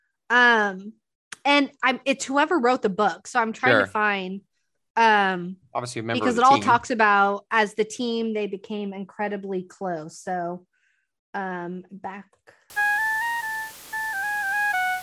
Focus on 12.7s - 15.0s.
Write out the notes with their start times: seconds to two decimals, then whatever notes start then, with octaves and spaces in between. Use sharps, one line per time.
12.77 G#5
12.98 A5
13.21 A#5
13.42 A5
13.93 A5
14.13 G5
14.23 G#5
14.43 G5
14.52 G#5
14.74 F#5